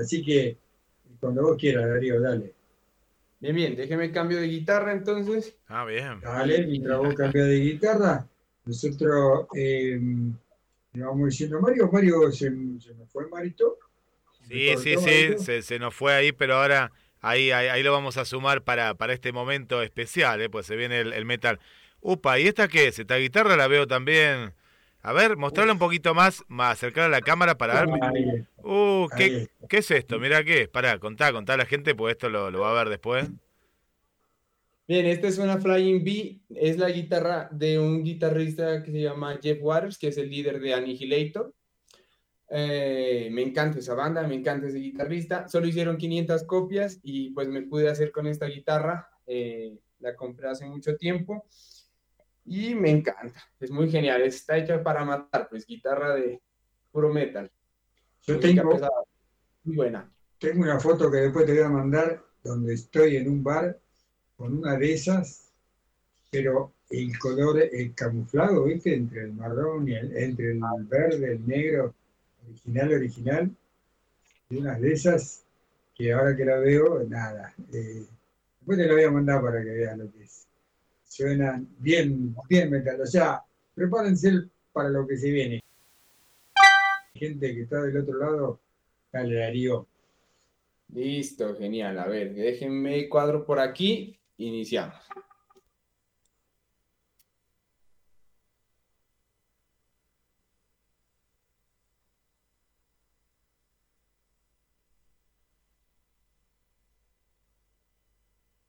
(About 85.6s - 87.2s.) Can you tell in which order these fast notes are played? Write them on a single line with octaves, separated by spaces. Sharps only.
G5 D6 B6 G6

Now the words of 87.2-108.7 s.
Gente que está del otro lado, dale Darío. Listo, genial. A ver, déjenme cuadro por aquí. Iniciamos.